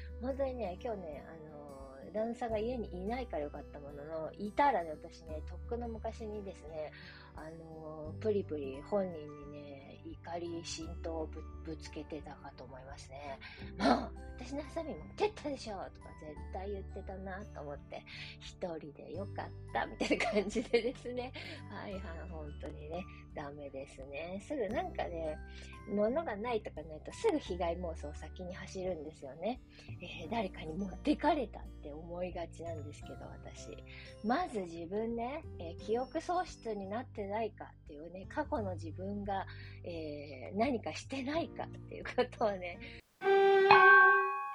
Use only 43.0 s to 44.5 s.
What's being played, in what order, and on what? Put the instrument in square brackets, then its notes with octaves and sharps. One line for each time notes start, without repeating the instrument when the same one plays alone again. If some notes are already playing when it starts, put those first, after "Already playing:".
[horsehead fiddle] G4
[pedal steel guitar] G#5 C#6 G6